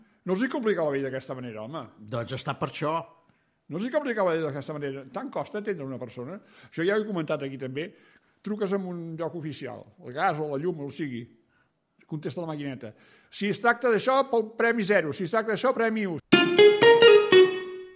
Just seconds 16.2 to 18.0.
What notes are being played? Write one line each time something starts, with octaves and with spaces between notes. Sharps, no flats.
F4
G#4
A#4
A#4
G#4
F#4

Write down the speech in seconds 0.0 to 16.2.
no els hi complica la vida d'aquesta manera, home. Doncs està per això. No els hi complica la vida d'aquesta manera. Tant costa atendre una persona. Això ja ho he comentat aquí també. Truques en un lloc oficial, el gas o la llum, o el sigui. Contesta la maquineta. Si es tracta d'això, pel premi 0. Si es tracta d'això, premi 1.